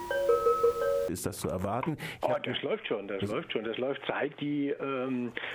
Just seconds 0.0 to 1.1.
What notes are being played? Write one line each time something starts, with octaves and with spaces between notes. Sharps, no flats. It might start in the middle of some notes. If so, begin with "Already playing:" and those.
Already playing: F4
C#5
A#4
A#4
A#4
C#5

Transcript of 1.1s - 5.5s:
Ist das zu erwarten? oh, das läuft schon, das, das läuft schon. Das läuft seit die, ähm,